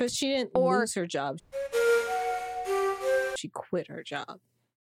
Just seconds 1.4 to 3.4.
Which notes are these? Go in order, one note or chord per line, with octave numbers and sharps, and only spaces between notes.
C#5
A#4
F#5
G4
C5